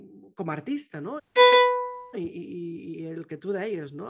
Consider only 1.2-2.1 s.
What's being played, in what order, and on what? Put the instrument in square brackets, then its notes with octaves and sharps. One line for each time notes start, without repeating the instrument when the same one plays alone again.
[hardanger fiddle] B4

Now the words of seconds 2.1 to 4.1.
I, i, i el que tu deies, no?